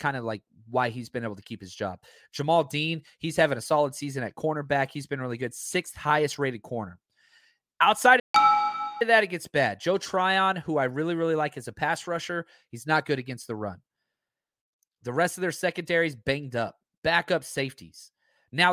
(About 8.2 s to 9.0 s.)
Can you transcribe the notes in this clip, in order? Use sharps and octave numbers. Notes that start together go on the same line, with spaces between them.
G#5 E6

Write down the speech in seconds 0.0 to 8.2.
kind of like why he's been able to keep his job. Jamel Dean, he's having a solid season at cornerback. He's been really good, sixth highest rated corner. Outside